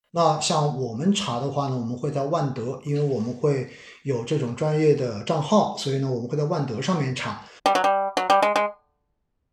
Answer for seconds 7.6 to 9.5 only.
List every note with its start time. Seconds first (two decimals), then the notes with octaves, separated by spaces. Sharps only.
7.66 G3
7.75 F#3
7.84 G3
8.17 F#3
8.30 G3
8.42 G#3
8.56 G#3